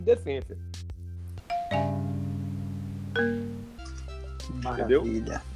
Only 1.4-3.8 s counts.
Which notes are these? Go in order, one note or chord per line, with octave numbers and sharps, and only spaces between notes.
F5
G2 C#3 D5 E5 G#5
A#3 A#4